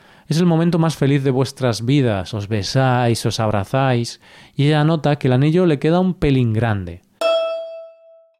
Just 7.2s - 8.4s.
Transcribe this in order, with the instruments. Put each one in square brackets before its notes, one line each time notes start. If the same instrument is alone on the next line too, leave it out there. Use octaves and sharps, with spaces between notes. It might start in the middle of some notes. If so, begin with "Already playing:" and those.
[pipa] E5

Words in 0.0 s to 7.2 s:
Es el momento más feliz de vuestras vidas. Os besáis, os abrazáis, y ella nota que el anillo le queda un pelín grande.